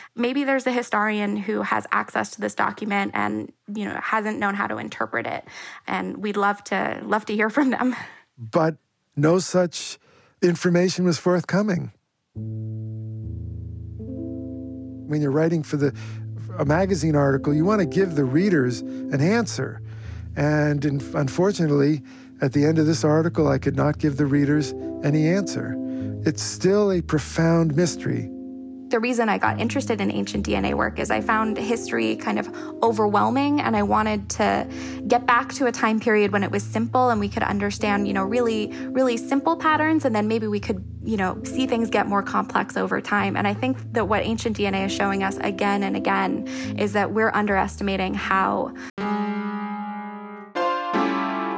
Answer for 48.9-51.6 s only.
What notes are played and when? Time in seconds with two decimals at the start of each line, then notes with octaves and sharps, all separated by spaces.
48.98 G3 G#3
50.55 D4 F4 C5 F5 C6
50.93 G3 A3 C#4 E4 F4 G4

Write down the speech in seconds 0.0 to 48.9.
maybe there's a historian who has access to this document and you know hasn't known how to interpret it and we'd love to love to hear from them. But no such information was forthcoming. When you're writing for the a magazine article, you want to give the readers an answer. And in, unfortunately, at the end of this article, I could not give the readers any answer. It's still a profound mystery the reason I got interested in ancient DNA work is I found history kind of overwhelming and I wanted to get back to a time period when it was simple and we could understand, you know, really, really simple patterns and then maybe we could, you know, see things get more complex over time. And I think that what ancient DNA is showing us again and again is that we're underestimating how